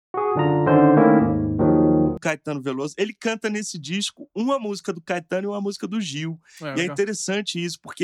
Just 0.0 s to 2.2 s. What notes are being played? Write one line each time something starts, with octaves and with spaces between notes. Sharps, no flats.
F#4 G#4
F#2 D3 D4 F4 A#5
D3 D#3 C#4 D#4 C5
D#3 A3 A#3 C#4 E4
D#2 G#2
D#2 D#3 F3 F#3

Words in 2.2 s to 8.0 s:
Caetano Veloso. Ele canta nesse disco uma música do Caetano e uma música do Gil. É, e é interessante isso, porque